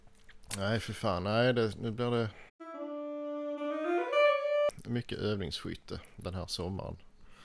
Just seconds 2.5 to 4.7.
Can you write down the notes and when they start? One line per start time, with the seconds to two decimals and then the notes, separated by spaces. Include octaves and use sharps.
2.60 E4
2.74 D4
3.57 D4
3.71 D#4
3.85 F4
3.98 B4
4.08 C#5
4.12 D5
4.26 C#5
4.40 D5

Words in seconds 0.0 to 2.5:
Nej för fan. Nej det, nu blir det